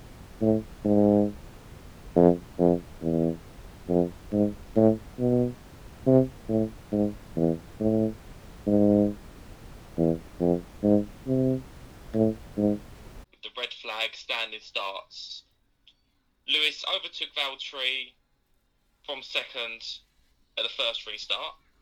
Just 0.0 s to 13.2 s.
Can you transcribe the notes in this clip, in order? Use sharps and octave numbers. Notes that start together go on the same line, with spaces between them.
A2
G#2
F2
F2
E2
F2
G#2
A2
B2
C3
A2
G#2
E2
A2
G#2
E2
F2
G#2
C3
A2
G#2